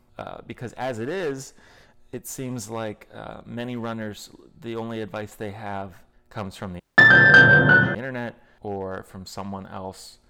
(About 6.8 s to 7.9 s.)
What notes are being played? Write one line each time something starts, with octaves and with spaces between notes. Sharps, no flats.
A6
G6
G6
F#6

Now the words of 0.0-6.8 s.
Uh, because as it is, it seems like uh, many runners, the only advice they have comes from the